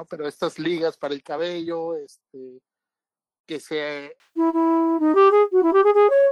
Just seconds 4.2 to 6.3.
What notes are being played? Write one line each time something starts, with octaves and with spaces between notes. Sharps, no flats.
E4
E4
D#4
G4
G#4
F#4
E4
G4
G#4
G#4
C#5